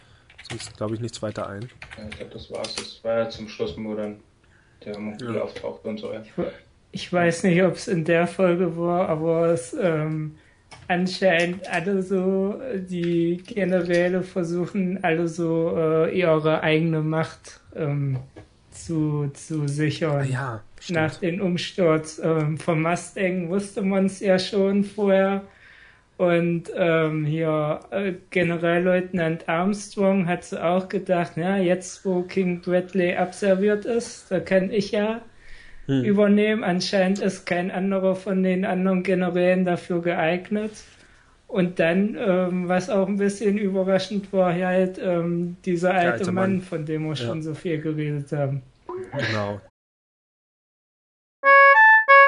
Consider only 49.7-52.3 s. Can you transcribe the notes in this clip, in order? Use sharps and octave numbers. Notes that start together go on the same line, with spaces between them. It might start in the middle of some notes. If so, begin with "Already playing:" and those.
C#5
A5
C#5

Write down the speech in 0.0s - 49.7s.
sonst, glaube ich, nichts weiter ein. Ja, ich glaube, das war's. Das war ja zum Schluss, wo dann der Monkel ja. auftaucht und so. Ja. Ich weiß nicht, ob es in der Folge war, aber es ähm, anscheinend alle so, die Generäle versuchen alle so äh, ihre eigene Macht ähm, zu, zu sichern. Ja, Nach dem Umsturz ähm, vom Mustang wusste man es ja schon vorher. Und ähm, hier äh, Generalleutnant Armstrong hat so auch gedacht, ja, jetzt wo King Bradley abserviert ist, da kann ich ja hm. übernehmen. Anscheinend ist kein anderer von den anderen Generälen dafür geeignet. Und dann, ähm, was auch ein bisschen überraschend war, halt ähm, dieser alte, alte Mann, Mann, von dem wir ja. schon so viel geredet haben. Genau.